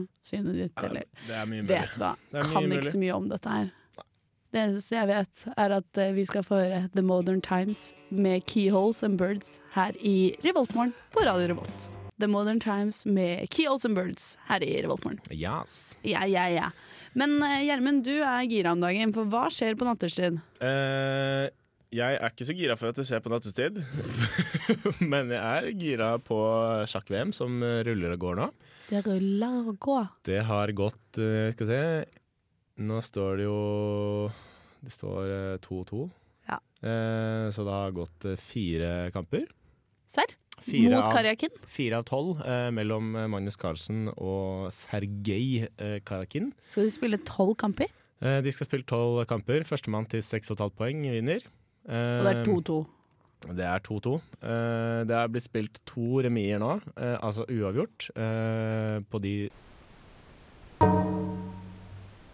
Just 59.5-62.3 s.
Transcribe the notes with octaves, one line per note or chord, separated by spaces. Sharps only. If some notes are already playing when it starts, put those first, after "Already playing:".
G2 D3 F#3 D#4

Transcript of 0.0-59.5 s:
synet ditt. Ja, det er mye mulig. vet hva, kan mulig. ikke så mye om dette her. Det eneste jeg vet, er at eh, vi skal få høre The Modern Times med Keyholes and Birds her i Revoltmorgen på Radio Revolt. The Modern Times med Keyholes and Birds her i Revoltmorgen. Yes. Ja, ja, ja. Men eh, Gjermund, du er gira om dagen, for hva skjer på nattestid? Uh, jeg er ikke så gira for at det skjer på nattestid. Men jeg er gira på sjakk-VM, som ruller og går nå. Det ruller og går. Det har gått Skal vi se Nå står det jo Det står eh, 2-2. Ja. Eh, så det har gått eh, fire kamper. Serr? Fire Mot av, Karjakin? fire av tolv eh, mellom eh, Magnus Carlsen og Sergej eh, Karakin. Skal de spille tolv kamper? Eh, de skal spille tolv kamper. Førstemann til 6,5 poeng vinner. Eh, Og det er 2-2. Det er 2-2. Eh, det er blitt spilt to remier nå, eh, altså uavgjort, eh, på de